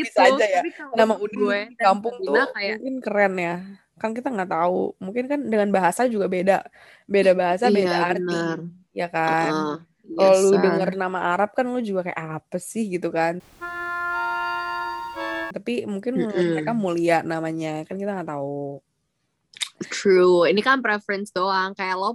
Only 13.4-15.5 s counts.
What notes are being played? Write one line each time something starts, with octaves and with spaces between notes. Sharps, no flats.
F4
A#5
E4 C#5 A5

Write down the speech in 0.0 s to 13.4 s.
bisa aja ya, Tapi kalau nama Udin gue kampung tuh kayak mungkin keren ya kan kita nggak tahu mungkin kan dengan bahasa juga beda beda bahasa beda iya arti benar. ya kan Heeh. Kalau Yes, lu denger nama Arab kan lu juga kayak apa sih gitu kan